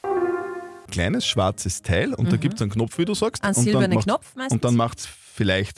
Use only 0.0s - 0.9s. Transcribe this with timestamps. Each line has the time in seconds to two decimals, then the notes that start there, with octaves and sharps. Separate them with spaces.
0.04 G4
0.10 F#4
0.17 F4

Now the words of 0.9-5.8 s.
kleines schwarzes Teil und da gibt es einen Knopf, wie du sagst. Einen und silbernen Knopf meistens. Und dann macht es vielleicht